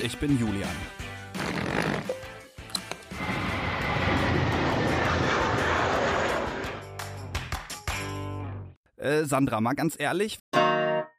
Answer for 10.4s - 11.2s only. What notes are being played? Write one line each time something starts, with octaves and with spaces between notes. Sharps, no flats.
D#3 F#3 A#3 D#4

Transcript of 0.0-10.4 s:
ich bin Julian. Äh, Sandra, mal ganz ehrlich,